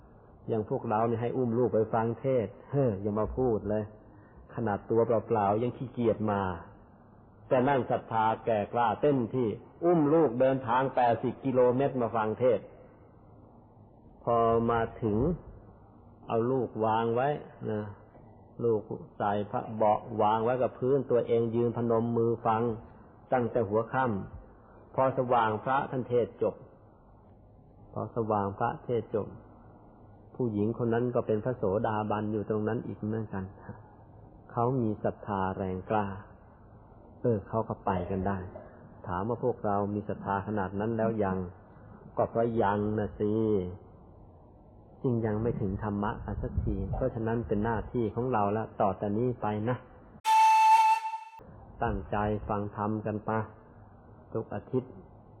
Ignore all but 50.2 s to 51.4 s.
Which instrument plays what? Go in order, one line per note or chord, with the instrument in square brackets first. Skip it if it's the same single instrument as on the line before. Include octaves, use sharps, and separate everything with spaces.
[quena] A5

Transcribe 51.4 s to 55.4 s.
ตั้งใจฟังธรรมกันไปทุกอาทิตย์